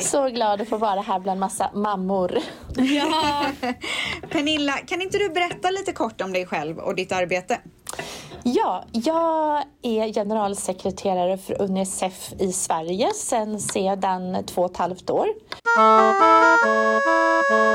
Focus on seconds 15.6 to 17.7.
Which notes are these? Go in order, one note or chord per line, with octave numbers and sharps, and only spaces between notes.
A#4
A3 A4
G4
E4 A4
A#4
A3 C#5
E4
A3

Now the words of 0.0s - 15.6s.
Så glad att få vara här bland massa mammor. Ja. Pernilla, kan inte du berätta lite kort om dig själv och ditt arbete? Ja, jag är generalsekreterare för Unicef i Sverige sedan sedan två och ett halvt år.